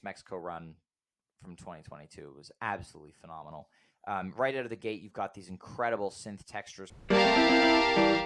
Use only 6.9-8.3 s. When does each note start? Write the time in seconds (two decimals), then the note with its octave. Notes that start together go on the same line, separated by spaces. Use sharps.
7.10 G3 A#3 G4 A#4 F5 A5
7.24 A3 C4
7.36 C4 E4
7.49 C4 E4
7.62 C4 E4
7.96 E3 G3